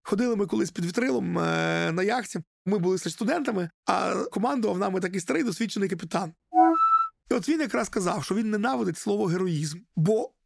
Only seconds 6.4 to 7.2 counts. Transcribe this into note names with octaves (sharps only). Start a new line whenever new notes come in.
E4 F#5
E6